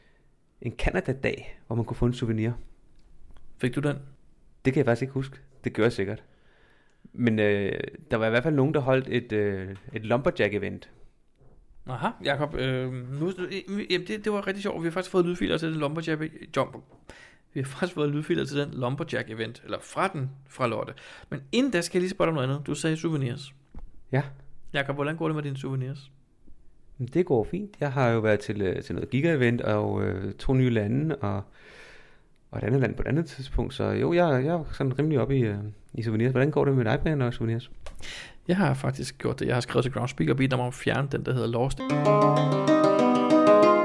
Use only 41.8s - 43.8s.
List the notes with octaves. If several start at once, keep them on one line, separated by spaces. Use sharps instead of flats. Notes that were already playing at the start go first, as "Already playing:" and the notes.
Already playing: C4
D3
G#3
D3
C4
G3
D#4
G3
B3
G3
D#4
G#3
F4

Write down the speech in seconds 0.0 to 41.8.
en Canada-dag, hvor man kunne få en souvenir. Fik du den? Det kan jeg faktisk ikke huske. Det gør jeg sikkert. Men øh, der var i hvert fald nogen, der holdt et, øh, et Lumberjack-event. Aha, Jacob, øh, nu, jamen, det, det var rigtig sjovt. Vi har faktisk fået lydfiler til den Lumberjack jump. Vi har faktisk fået lydfiler til den Lumberjack event, eller fra den, fra Lotte. Men inden da skal jeg lige spørge dig om noget andet. Du sagde souvenirs. Ja, Jacob, hvordan går det med dine souvenirs? det går fint. Jeg har jo været til, øh, til noget giga-event og øh, to nye lande og, og et andet land på et andet tidspunkt. Så jo, jeg, jeg er sådan rimelig oppe i, øh, i souvenirs. Hvordan går det med dig, Brian, og souvenirs? Jeg har faktisk gjort det. Jeg har skrevet til Groundspeak og bedt dem om at fjerne den, der hedder Lost